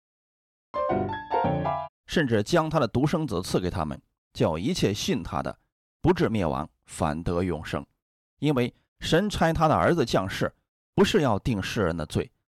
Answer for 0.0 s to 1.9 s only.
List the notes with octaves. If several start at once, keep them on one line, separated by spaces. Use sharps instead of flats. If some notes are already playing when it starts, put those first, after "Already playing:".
C5 D5 C6
G1 B2 G3 F4 E5 F#5
A5 G#6
A#4 C5 F5 F#5 A5 A#5
F2 D3 C4 C#5 G5
E5 F5 G5 G#5 B5 D6